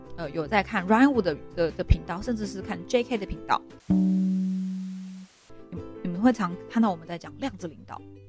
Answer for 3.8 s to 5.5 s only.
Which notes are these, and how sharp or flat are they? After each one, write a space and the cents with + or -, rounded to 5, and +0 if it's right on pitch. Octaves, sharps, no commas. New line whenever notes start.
F#3 +25 D4 +40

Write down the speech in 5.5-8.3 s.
你你们会常看到我们在讲量子领导。